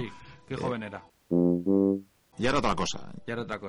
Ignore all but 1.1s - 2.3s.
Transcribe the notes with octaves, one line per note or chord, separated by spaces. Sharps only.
F2
G2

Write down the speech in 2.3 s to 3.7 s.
Ya era otra cosa. Ya era otra cosa.